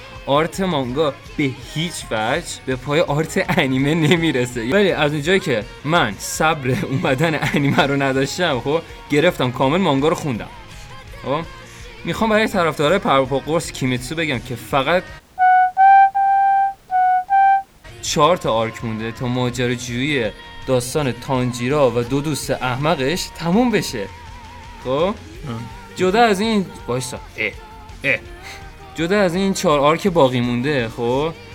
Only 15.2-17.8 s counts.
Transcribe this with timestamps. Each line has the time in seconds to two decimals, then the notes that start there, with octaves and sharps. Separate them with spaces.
15.39 F#5
15.78 G5
16.16 G5
16.92 F#5
17.31 G5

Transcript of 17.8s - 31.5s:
چهار تا arc مونده تا ماجراجویی داستان تانجیرو و دو دوست احمقش تموم بشه. خب جدا از این وایسا. اه اه. جدا از این چهار arc باقی مونده خب